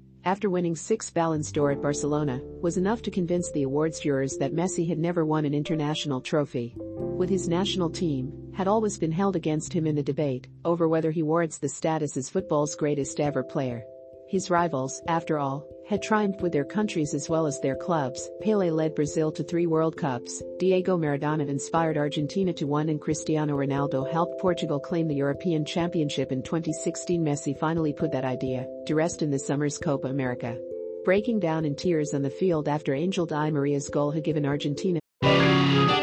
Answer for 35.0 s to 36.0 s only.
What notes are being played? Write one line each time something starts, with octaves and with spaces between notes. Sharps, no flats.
C#3 F3 G4 B4 D5
F#4 G#6 C7 D7
G#4
D4 G4 F#5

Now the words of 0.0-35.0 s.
after winning six Ballons d'Or at Barcelona, was enough to convince the awards jurors that Messi had never won an international trophy. With his national team, had always been held against him in the debate over whether he warrants the status as football's greatest ever player. His rivals, after all, had triumphed with their countries as well as their clubs. Pele led Brazil to three World Cups, Diego Maradona inspired Argentina to one and Cristiano Ronaldo helped Portugal claim the European Championship in 2016 Messi finally put that idea to rest in the summer's Copa America. Breaking down in tears on the field after Angel Di Maria's goal had given Argentina